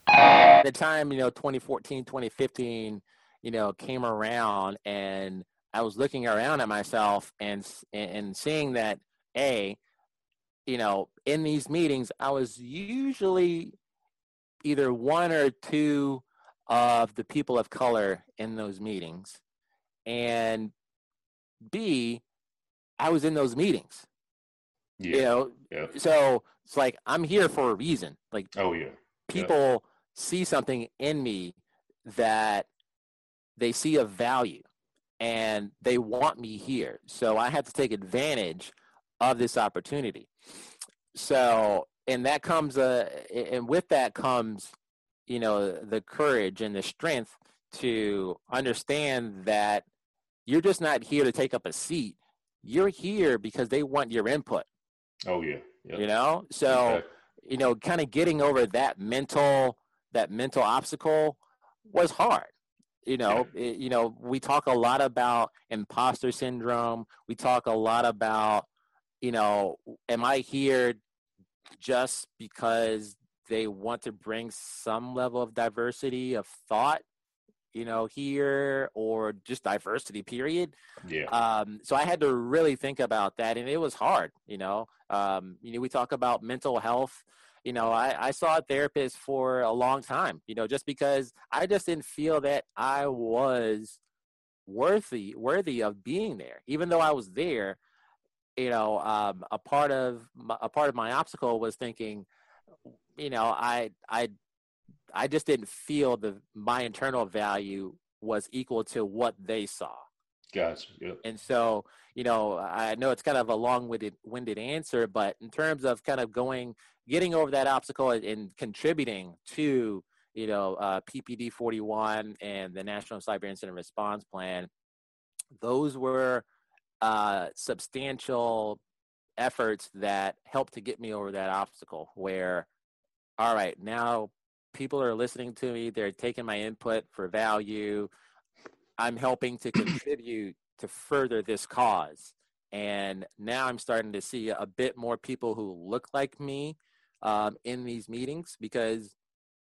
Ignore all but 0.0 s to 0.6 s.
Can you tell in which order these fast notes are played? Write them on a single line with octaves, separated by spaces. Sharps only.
G#5 F#5 F5 D#5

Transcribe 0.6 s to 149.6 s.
the time, you know, 2014, 2015, you know, came around and I was looking around at myself and and seeing that a you know in these meetings I was usually either one or two of the people of color in those meetings. And b I was in those meetings yeah. you know yeah. so it's like I'm here for a reason like oh yeah people yeah. see something in me that they see a value and they want me here. So I have to take advantage of this opportunity. So, and that comes, uh, and with that comes, you know, the courage and the strength to understand that you're just not here to take up a seat. You're here because they want your input. Oh yeah. Yep. You know, so okay you know, kind of getting over that mental that mental obstacle was hard. You know, it, you know, we talk a lot about imposter syndrome. We talk a lot about, you know, am I here just because they want to bring some level of diversity of thought you know, here or just diversity, period. Yeah. Um, so I had to really think about that, and it was hard. You know, um, you know, we talk about mental health. You know, I, I saw a therapist for a long time. You know, just because I just didn't feel that I was worthy worthy of being there, even though I was there. You know, um, a part of my, a part of my obstacle was thinking, you know, I I I just didn't feel the my internal value was equal to what they saw. Gotcha. Yep. And so, you know, I know it's kind of a long-winded winded answer, but in terms of kind of going, getting over that obstacle and contributing to, you know, uh, PPD 41 and the National Cyber Incident Response Plan, those were uh, substantial efforts that helped to get me over that obstacle. Where, all right, now people are listening to me they're taking my input for value. I'm helping to contribute to further this cause. And now i'm starting to see a bit more people who look like me um, in these meetings because